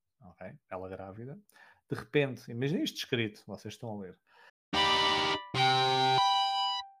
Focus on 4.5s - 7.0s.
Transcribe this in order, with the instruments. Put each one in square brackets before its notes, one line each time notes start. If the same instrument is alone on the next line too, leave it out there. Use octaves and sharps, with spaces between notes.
[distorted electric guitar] D#4 G4 [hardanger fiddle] D5 B5
[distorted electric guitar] C3 [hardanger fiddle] G5
[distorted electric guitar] B5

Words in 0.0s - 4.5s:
ok? Ela grávida. De repente, imagina isto escrito, vocês estão a ler.